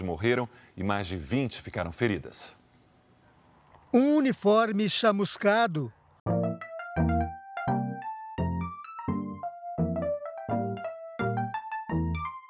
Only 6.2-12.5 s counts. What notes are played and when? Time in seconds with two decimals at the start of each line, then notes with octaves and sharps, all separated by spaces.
6.26 A2 F3 A#3 D5
6.43 E5
6.61 E5
6.79 F5
6.96 E2 E3 A#3 G5
7.09 F5
7.21 G5
7.57 F5
7.67 C3 G3 A#3 G5
8.02 A5
8.38 F2 C3 F3 A3 A#5
8.61 D6
8.84 E6
8.99 A#5
9.08 G2 D3 G3 A#3 C6
9.43 F5
9.78 F2 E3 A#3 E5
9.96 E5
10.02 D5
10.25 E5
10.38 G5
10.49 A2 G3 A#3 F5
10.77 F5
10.84 E5
11.19 A#2 G3 A#3 F5
11.37 G5
11.54 A5
11.72 A5
11.89 E2 E3 A3 A#5
12.15 D6
12.25 C6